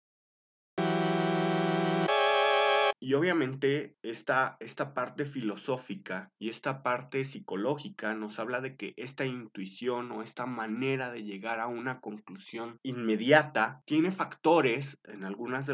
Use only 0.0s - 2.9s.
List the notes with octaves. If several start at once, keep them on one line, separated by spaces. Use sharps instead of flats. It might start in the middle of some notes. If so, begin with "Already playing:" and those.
E3 F#3 G4
G#4 C#5 D5 E5 G5 G#5